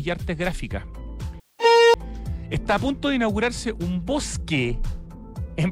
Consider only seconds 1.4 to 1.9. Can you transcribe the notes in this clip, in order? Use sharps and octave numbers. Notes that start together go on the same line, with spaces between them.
A#4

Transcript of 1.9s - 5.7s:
Está a punto de inaugurarse un bosque en